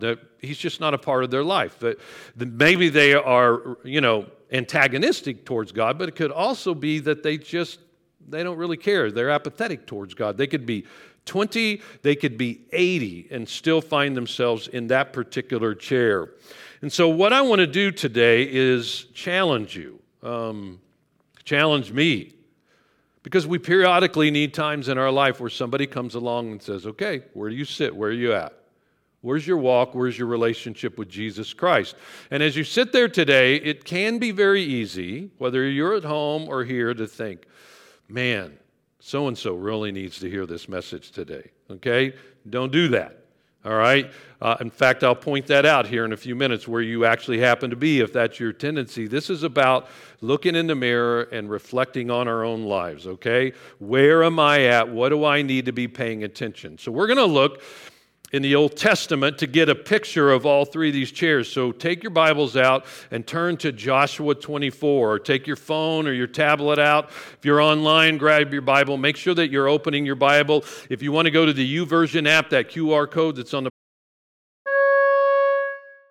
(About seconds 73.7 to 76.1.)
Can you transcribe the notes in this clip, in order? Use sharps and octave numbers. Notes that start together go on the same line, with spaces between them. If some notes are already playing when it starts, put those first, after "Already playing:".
C#5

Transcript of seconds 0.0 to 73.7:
That he's just not a part of their life. Maybe they are, you know, antagonistic towards God, but it could also be that they just they don't really care. They're apathetic towards God. They could be 20, they could be 80 and still find themselves in that particular chair. And so, what I want to do today is challenge you, um, challenge me. Because we periodically need times in our life where somebody comes along and says, Okay, where do you sit? Where are you at? Where's your walk? Where's your relationship with Jesus Christ? And as you sit there today, it can be very easy, whether you're at home or here, to think, man, so and so really needs to hear this message today. Okay? Don't do that. All right? Uh, in fact, I'll point that out here in a few minutes where you actually happen to be if that's your tendency. This is about looking in the mirror and reflecting on our own lives, okay? Where am I at? What do I need to be paying attention? So we're going to look in the Old Testament to get a picture of all three of these chairs. So take your Bibles out and turn to Joshua 24, or take your phone or your tablet out. If you're online, grab your Bible. Make sure that you're opening your Bible. If you want to go to the YouVersion app, that QR code that's on the